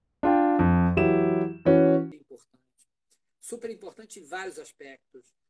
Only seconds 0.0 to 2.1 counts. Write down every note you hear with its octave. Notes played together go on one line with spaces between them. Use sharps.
D4 F4 G5
F2
E3 F#3 E4 G4 E7
E3 C#4 F#4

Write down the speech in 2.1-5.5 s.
importante. Super importante em vários aspectos.